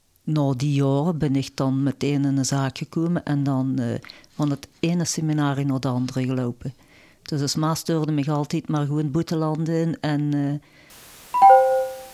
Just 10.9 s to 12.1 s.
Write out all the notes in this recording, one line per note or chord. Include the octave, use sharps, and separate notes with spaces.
B5
G5
C5